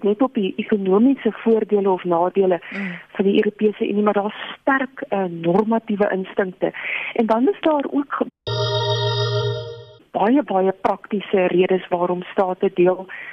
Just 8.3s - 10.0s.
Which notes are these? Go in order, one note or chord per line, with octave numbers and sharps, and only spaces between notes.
A#2 G#4 A#4 D#5 A#5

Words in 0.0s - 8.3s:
net op die ekonomiese voordele of nadele mm. van die Europese Unie, maar daar's sterk uh, normatiewe instinkte. En dan is daar ook